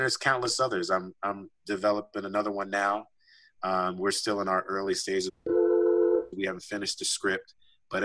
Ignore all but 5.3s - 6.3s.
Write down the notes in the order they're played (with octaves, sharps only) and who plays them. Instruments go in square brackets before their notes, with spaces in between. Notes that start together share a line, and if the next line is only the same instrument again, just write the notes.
[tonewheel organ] F4 A4 B4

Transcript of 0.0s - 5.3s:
there's countless others. I'm I'm developing another one now. Um, we're still in our early stages.